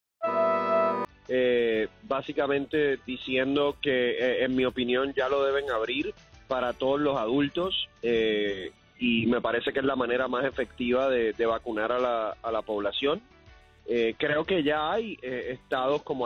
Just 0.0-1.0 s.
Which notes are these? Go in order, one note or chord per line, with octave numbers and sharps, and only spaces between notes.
A#2 G3 B3 E5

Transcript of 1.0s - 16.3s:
eh, básicamente diciendo que, eh, en mi opinión, ya lo deben abrir para todos los adultos eh, y me parece que es la manera más efectiva de, vacunar a la población. Eh, creo que ya hay eh, estados como